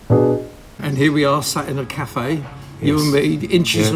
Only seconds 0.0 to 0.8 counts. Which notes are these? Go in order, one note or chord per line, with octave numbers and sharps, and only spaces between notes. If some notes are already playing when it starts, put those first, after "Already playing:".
B2 B3 D4 G#4